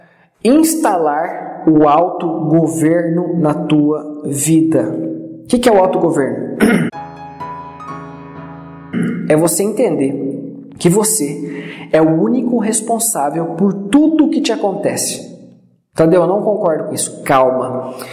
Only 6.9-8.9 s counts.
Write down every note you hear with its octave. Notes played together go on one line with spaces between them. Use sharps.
E2 C#3 E3 G#5
G#5
E2 C#3 E3 B5
D#6
E2 C#3 E3 C#6
E2 C#3 E3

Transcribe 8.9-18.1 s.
É você entender que você é o único responsável por tudo o que te acontece. Tadeu, eu não concordo com isso. Calma.